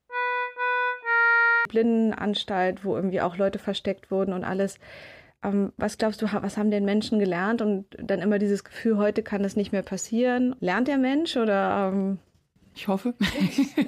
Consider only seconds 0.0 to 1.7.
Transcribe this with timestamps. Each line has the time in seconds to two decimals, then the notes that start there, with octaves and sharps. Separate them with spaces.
0.12 B4
0.58 B4
1.05 A#4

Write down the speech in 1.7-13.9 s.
Blindenanstalt, wo irgendwie auch Leute versteckt wurden und alles. Ähm, was glaubst du, was haben denn Menschen gelernt? Und dann immer dieses Gefühl, heute kann das nicht mehr passieren. Lernt der Mensch oder? Ähm ich hoffe.